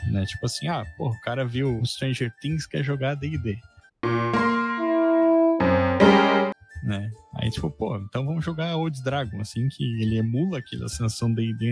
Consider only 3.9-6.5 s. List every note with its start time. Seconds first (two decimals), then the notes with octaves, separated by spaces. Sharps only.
4.03 A#2
4.33 A#3 C6
4.80 E4
5.60 F#2 C4
6.00 G3 G#3 C#4 A#4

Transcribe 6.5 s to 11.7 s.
né? Aí, tipo, pô, então vamos jogar Old Dragon, assim, que ele emula aquela sensação D&D